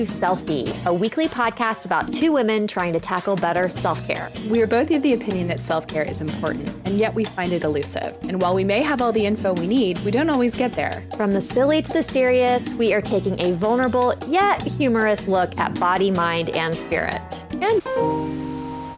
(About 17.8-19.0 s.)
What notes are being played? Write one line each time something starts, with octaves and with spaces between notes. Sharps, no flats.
C5
F2 C3 D#3 A#4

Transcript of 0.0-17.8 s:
Selfie, a weekly podcast about two women trying to tackle better self care. We are both of the opinion that self care is important, and yet we find it elusive. And while we may have all the info we need, we don't always get there. From the silly to the serious, we are taking a vulnerable yet humorous look at body, mind, and spirit. And